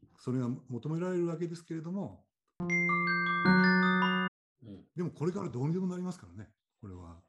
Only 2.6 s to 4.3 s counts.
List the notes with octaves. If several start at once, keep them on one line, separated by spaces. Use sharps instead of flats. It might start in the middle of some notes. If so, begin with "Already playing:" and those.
Already playing: F3
C7
D6
G6
D6
F#3 F#6
A6
D#6
B5